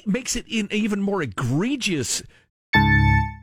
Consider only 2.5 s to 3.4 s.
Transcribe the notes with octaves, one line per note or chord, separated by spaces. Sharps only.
C#2 G#2 A5 A6 C#7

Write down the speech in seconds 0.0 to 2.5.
makes it in even more egregious